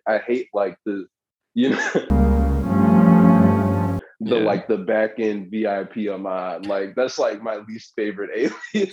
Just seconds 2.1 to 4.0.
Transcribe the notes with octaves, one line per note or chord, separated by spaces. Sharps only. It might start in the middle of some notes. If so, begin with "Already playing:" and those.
Already playing: C#2 C#3 G3 A#3
G2 F3 A3 C#4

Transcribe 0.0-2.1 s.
I hate like the, you know,